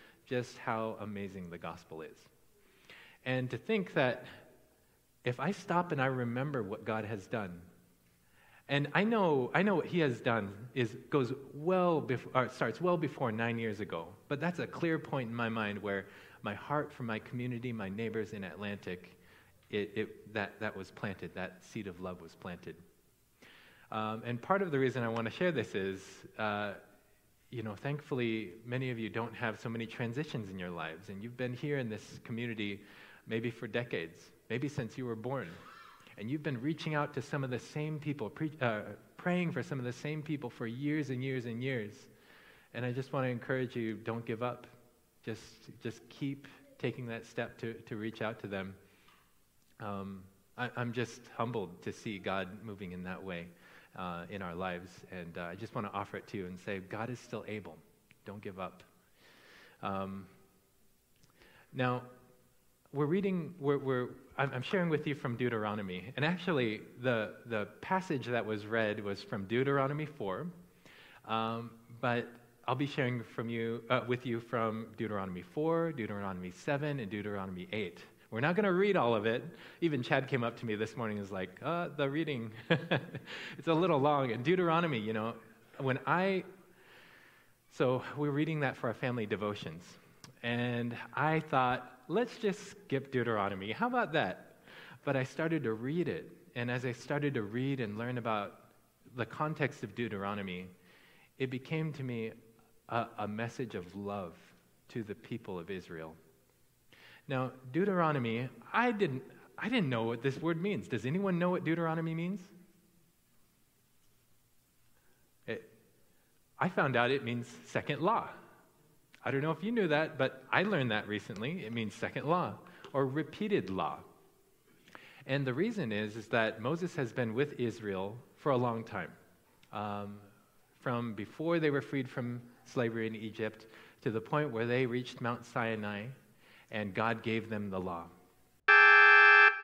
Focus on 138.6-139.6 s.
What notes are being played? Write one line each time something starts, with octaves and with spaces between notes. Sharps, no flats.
G#4 G5 A5 D6 E6